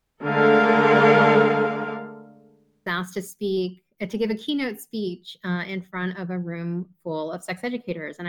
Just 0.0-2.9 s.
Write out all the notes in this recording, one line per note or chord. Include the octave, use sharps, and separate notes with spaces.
D3 G#3 A3 A4 A#4 F5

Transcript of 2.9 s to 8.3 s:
asked to speak uh, to give a keynote speech uh, in front of a room full of sex educators. And